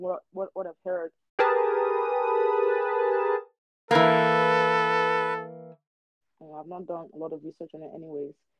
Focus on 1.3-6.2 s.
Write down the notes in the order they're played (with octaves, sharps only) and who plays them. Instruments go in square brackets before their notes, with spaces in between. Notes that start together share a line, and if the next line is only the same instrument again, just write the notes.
[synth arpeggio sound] G4 G#4 A#4 B4 A5 D#6
[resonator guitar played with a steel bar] E3 A#3 [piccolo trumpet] A4 [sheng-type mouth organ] B4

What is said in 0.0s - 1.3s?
what what, what I've heard,